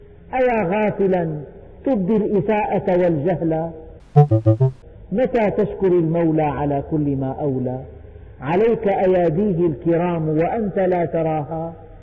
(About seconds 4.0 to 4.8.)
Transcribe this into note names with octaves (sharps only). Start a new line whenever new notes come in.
D3
A2
A2
C3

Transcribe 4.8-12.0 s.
متى تشكر المولى على كل ما أولى؟ عليك أياديه الكرام وأنت لا تراها.